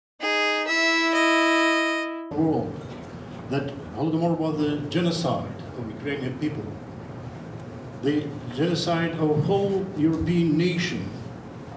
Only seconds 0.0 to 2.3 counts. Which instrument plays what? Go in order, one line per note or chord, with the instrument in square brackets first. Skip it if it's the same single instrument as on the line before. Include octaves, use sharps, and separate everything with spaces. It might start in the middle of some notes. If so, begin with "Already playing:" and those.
[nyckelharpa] D#4 [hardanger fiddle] G#4
[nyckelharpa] E4 [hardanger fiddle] E5
[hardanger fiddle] D#5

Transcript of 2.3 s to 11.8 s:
world that Holodomor was a genocide of Ukrainian people, the genocide of whole European nation